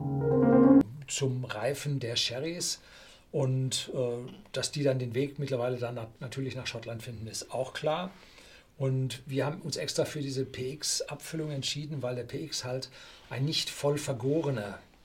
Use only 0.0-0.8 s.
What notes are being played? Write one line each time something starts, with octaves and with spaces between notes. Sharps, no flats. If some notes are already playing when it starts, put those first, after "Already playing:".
Already playing: D#2 C#3 G#3
A#4
C4
A#3
C4
C#4